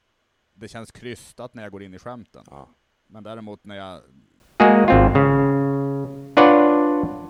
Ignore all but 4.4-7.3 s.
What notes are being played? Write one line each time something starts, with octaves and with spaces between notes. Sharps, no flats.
G#3 A#3 F#4 G#4
G#1 C4 F4
C#3
D4 F4 B4 C#5 D5 F#5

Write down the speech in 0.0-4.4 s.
det känns krystat när jag går in i skämten. Ja. Men däremot när jag,